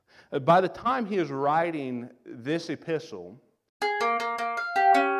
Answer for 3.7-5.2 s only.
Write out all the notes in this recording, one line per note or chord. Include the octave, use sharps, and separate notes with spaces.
G#4
A#3
A#3
A#3
F5
G4
C#4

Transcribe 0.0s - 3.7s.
Uh, by the time he is writing this epistle,